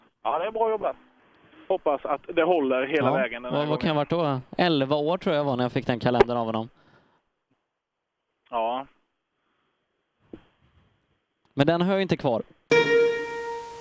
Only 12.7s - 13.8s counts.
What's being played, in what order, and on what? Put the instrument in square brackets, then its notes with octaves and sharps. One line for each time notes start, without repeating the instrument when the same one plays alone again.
[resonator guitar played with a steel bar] A#4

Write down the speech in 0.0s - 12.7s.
ja, det är bra jobbat. Hoppas att det håller hela ja, vägen den vad, vad kan jag varit då? 11 år tror jag var när jag fick den kalendern av honom. Ja, Men den har jag inte kvar.